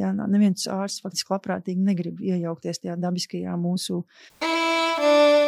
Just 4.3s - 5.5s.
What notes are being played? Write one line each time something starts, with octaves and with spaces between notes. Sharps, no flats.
E4
D4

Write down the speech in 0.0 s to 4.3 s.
Jā, neviens ārsts faktiski labprātīgi negrib iejaukties tajā dabiskajā mūsu,